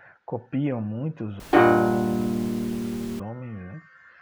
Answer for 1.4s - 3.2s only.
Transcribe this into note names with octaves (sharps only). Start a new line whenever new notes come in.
G2 A#2 D#5 F#5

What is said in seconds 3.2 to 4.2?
homens, né?